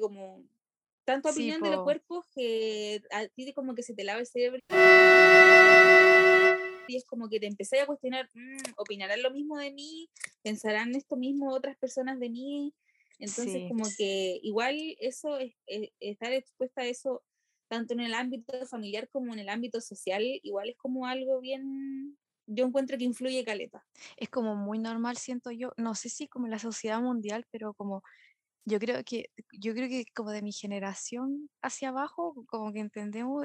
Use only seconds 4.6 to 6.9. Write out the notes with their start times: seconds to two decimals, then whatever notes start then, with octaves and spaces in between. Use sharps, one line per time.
4.74 F#4 E5